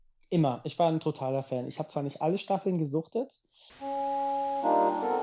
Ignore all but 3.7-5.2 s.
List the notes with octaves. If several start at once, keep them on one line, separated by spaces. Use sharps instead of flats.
C#4
G3 A#3 D4 D#4 F4
B3 C4 A4 A#4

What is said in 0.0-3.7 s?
Immer. Ich war ein totaler Fan. Ich habe zwar nicht alle Staffeln gesuchtet,